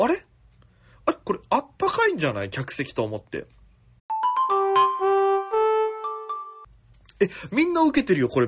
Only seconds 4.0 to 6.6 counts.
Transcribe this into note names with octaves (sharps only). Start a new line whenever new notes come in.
A5
B5
C6
G4 D6
C6
G4
A4
D6
D6